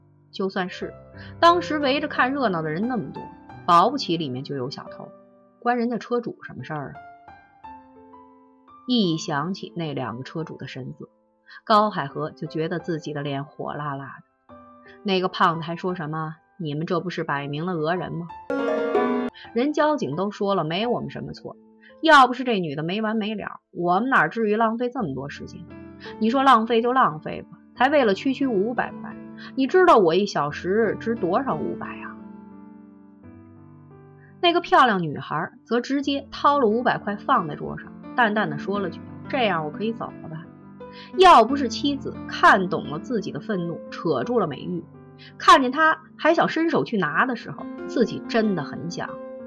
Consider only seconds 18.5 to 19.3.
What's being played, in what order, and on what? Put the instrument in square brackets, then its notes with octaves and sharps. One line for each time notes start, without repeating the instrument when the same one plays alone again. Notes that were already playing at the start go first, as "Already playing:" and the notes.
Already playing: [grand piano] C#4 [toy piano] B4
[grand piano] A#3
[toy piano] D#5
[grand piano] A#3
[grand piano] B3 [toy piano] G#4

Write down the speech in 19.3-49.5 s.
人交警都说了，没我们什么错。要不是这女的没完没了，我们哪至于浪费这么多时间？你说浪费就浪费吧。”还为了区区五百块，你知道我一小时值多少五百啊？那个漂亮女孩则直接掏了五百块放在桌上，淡淡的说了句：“这样我可以走了吧？”要不是妻子看懂了自己的愤怒，扯住了美玉，看见他还想伸手去拿的时候，自己真的很想……